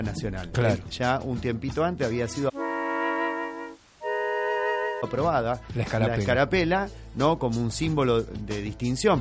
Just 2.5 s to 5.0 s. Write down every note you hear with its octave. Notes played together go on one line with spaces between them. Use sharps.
C#4 E4 A#4
G#4 B4 D#5 A#5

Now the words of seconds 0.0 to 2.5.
nacional. Claro. Él ya un tiempito antes había sido